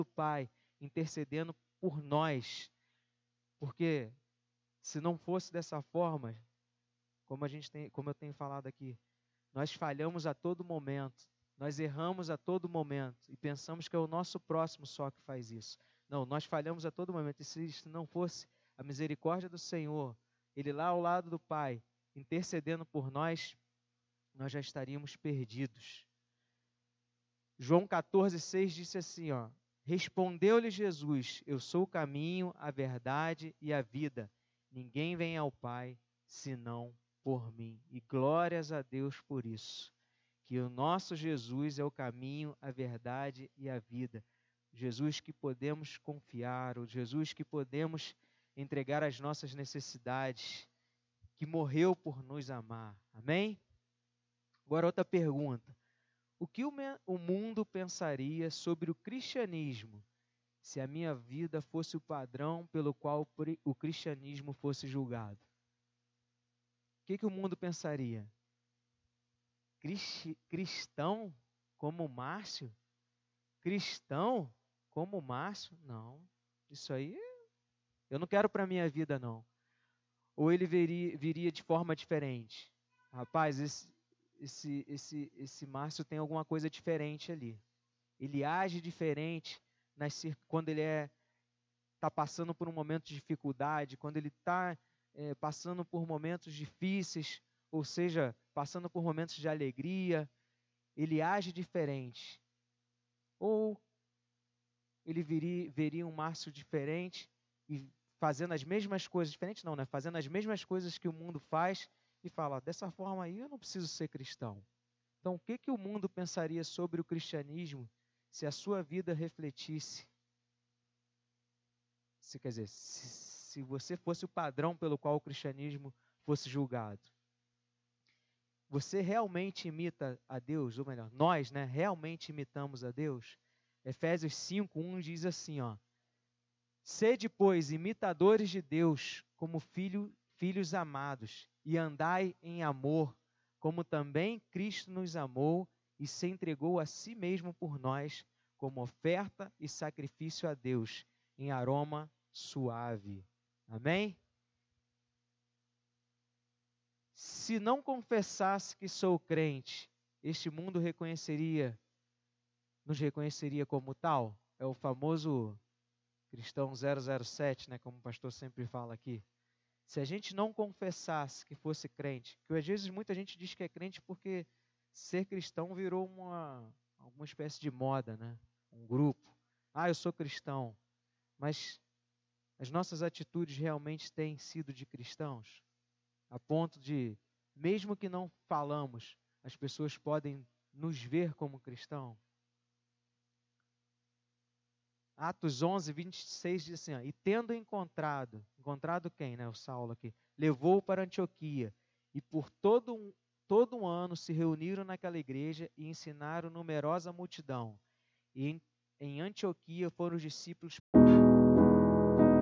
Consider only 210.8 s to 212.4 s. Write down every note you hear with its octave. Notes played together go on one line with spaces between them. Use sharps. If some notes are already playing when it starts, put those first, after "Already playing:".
E2 B2 G#3 B3 D#4
E2 B2 G#3 B3 D#4
B2 G#3 B3 D#4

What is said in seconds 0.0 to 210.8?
Pai, intercedendo por nós. Porque se não fosse dessa forma, como a gente tem, como eu tenho falado aqui, nós falhamos a todo momento, nós erramos a todo momento e pensamos que é o nosso próximo só que faz isso. Não, nós falhamos a todo momento. E se não fosse a misericórdia do Senhor, Ele lá ao lado do Pai, intercedendo por nós, nós já estaríamos perdidos. João 14,6 disse assim: ó, Respondeu-lhe Jesus: Eu sou o caminho, a verdade e a vida. Ninguém vem ao Pai senão por mim. E glórias a Deus por isso que o nosso Jesus é o caminho, a verdade e a vida. Jesus que podemos confiar, o Jesus que podemos entregar as nossas necessidades, que morreu por nos amar. Amém? Agora, outra pergunta. O que o mundo pensaria sobre o cristianismo se a minha vida fosse o padrão pelo qual o cristianismo fosse julgado? O que, que o mundo pensaria? cristão como Márcio? Cristão como Márcio? Não. Isso aí eu não quero para minha vida não. Ou ele viria, viria de forma diferente. Rapaz, esse, esse, esse, esse Márcio tem alguma coisa diferente ali. Ele age diferente nas, quando ele é está passando por um momento de dificuldade, quando ele está é, passando por momentos difíceis, ou seja, passando por momentos de alegria, ele age diferente. Ou ele viria, veria um Márcio diferente e fazendo as mesmas coisas, diferente não, né? Fazendo as mesmas coisas que o mundo faz e fala, dessa forma aí eu não preciso ser cristão. Então, o que, que o mundo pensaria sobre o cristianismo se a sua vida refletisse? Se, quer dizer, se, se você fosse o padrão pelo qual o cristianismo fosse julgado. Você realmente imita a Deus, ou melhor, nós, né, realmente imitamos a Deus? Efésios 5:1 diz assim, ó: Sede, pois, imitadores de Deus, como filho, filhos amados, e andai em amor, como também Cristo nos amou e se entregou a si mesmo por nós, como oferta e sacrifício a Deus, em aroma suave. Amém? Se não confessasse que sou crente, este mundo reconheceria, nos reconheceria como tal? É o famoso cristão 007, né, como o pastor sempre fala aqui. Se a gente não confessasse que fosse crente, que às vezes muita gente diz que é crente porque ser cristão virou uma alguma espécie de moda, né? Um grupo. Ah, eu sou cristão. Mas as nossas atitudes realmente têm sido de cristãos? a ponto de, mesmo que não falamos, as pessoas podem nos ver como cristão. Atos 11, 26 diz assim: ó, E tendo encontrado, encontrado quem, né? O Saulo aqui, levou para Antioquia, e por todo um, todo um ano se reuniram naquela igreja e ensinaram numerosa multidão. E em, em Antioquia foram os discípulos